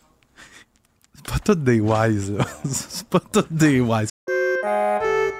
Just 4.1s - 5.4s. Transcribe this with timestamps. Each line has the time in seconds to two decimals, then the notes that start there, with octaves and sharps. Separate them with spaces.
4.28 F#4 C5
4.63 G#3 D#5 F#5
5.00 G1 G4 A4